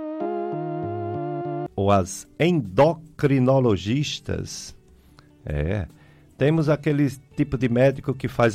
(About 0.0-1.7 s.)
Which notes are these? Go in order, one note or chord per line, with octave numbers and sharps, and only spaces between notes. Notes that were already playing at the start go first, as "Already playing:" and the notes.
Already playing: D#4
G#3 F4
D#3
G#2
D3
D3